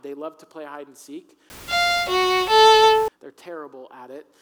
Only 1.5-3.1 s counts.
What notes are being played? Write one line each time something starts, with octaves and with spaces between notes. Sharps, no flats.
F5
F#4
A4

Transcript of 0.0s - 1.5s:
They love to play hide and seek.